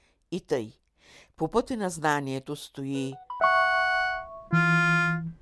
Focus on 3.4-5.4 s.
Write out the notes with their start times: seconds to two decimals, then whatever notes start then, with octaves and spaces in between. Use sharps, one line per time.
3.41 E5 F#5 C#6
4.53 E3 F4